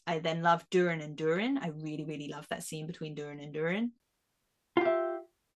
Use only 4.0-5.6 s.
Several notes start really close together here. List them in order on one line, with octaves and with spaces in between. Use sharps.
F4 G4 E5